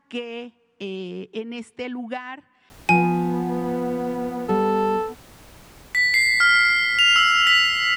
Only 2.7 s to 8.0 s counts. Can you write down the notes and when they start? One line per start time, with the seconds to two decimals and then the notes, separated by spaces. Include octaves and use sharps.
2.89 F3 B3 G#5
4.49 G3 A4
5.95 B6
6.14 C7
6.40 F6
6.99 F7
7.16 E6
7.47 B6